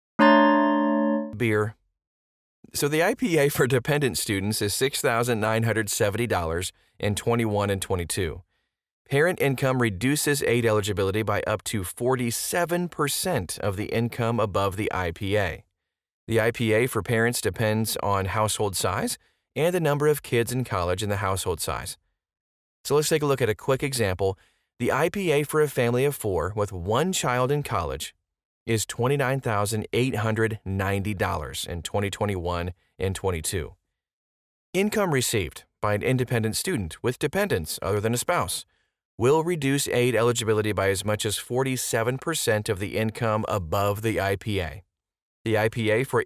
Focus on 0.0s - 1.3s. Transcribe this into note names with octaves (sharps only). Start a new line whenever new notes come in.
A3 D4 C#5 A#5 C6 A6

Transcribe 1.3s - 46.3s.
beer. So the IPA for dependent students is $6,970 in 21 and 22. Parent income reduces aid eligibility by up to 47% of the income above the IPA. The IPA for parents depends on household size and the number of kids in college in the household size. So let's take a look at a quick example. The IPA for a family of four with one child in college is $29,890 in 2021 and 22. Income received by an independent student with dependents other than a spouse will reduce aid eligibility by as much as 47% of the income above the IPA. The IPA for